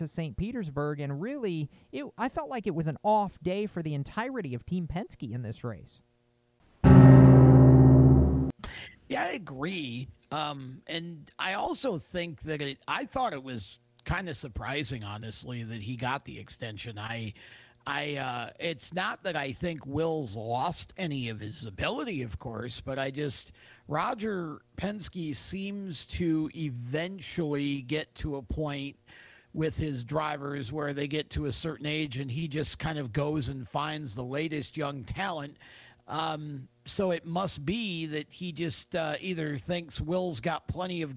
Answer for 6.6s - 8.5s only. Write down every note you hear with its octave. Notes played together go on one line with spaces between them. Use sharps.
D2 C3 F#3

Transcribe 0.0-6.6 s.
of St. Petersburg, and really, it I felt like it was an off day for the entirety of Team Penske in this race.